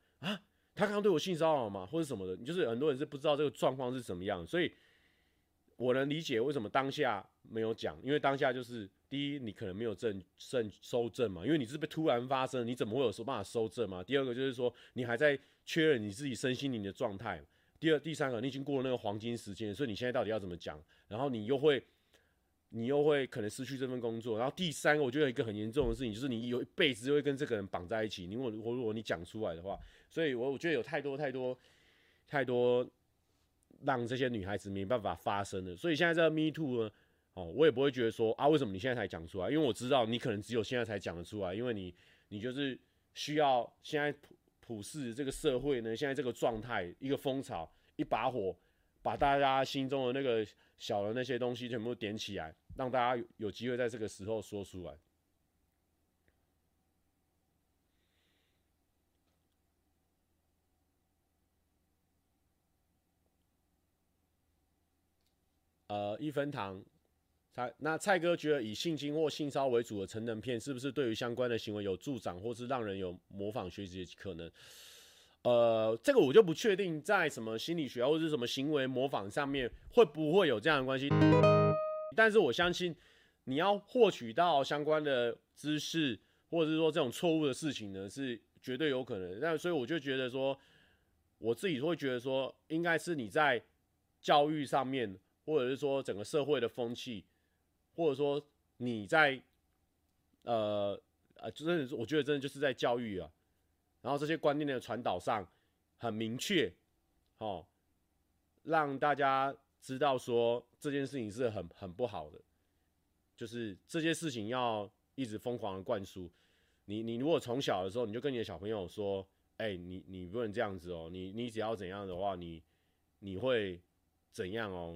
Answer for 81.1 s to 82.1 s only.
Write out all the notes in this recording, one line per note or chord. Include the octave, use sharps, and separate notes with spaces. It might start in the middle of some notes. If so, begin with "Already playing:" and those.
Already playing: G#2 D#3 G#3
D#4
B4
D#5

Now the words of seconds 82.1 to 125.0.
但是我相信，你要获取到相关的知识，或者是说这种错误的事情呢，是绝对有可能。那所以我就觉得说，我自己会觉得说，应该是你在教育上面。或者是说整个社会的风气，或者说你在呃呃，真的，我觉得真的就是在教育啊，然后这些观念的传导上很明确，哦，让大家知道说这件事情是很很不好的，就是这些事情要一直疯狂的灌输。你你如果从小的时候你就跟你的小朋友说，哎，你你不能这样子哦，你你只要怎样的话，你你会。怎样哦？